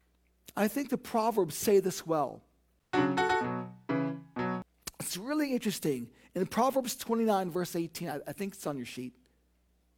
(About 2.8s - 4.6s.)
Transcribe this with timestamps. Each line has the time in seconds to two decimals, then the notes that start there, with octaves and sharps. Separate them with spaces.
2.93 C#3 F#3 D4 F#4
3.17 F#4 A4
3.29 F#4 A4
3.41 B2 F#3
3.89 C#3 E3
4.36 B2 F#3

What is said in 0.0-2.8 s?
I think the Proverbs say this well.